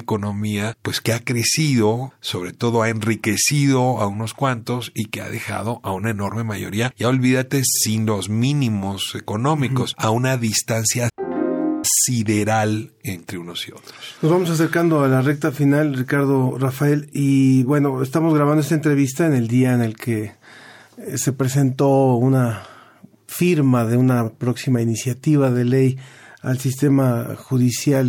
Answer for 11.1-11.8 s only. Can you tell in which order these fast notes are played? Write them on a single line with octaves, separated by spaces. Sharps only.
G4 F3 C4 F4 D#4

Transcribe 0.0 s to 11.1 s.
economía pues que ha crecido, sobre todo ha enriquecido a unos cuantos y que ha dejado a una enorme mayoría, ya olvídate sin los mínimos económicos, a una distancia